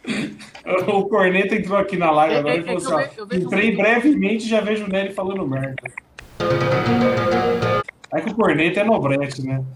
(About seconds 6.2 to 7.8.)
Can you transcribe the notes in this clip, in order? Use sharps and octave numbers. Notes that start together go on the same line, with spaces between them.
F3 G#3
C#3 F3
C#3 F3
D#3 F#3
F#3 A#3
F3 G#3
F3 G#3
F#3 A#3
F3 G#3